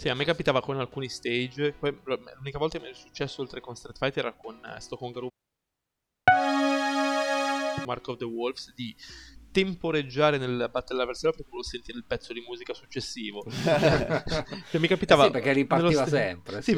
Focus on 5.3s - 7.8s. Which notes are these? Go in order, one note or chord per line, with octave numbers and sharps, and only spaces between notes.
C#4 D#5 F#5 G#5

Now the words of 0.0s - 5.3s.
Sì, a me capitava con alcuni stage. poi l'unica volta che mi è successo oltre con Street Fighter era con eh, sto Kangaroo